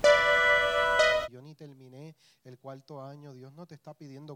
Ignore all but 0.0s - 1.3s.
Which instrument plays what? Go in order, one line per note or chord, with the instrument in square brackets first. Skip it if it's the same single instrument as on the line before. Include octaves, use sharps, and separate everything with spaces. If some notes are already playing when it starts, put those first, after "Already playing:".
[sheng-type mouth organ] B4 E5 B5 [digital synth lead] D5
[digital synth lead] D#5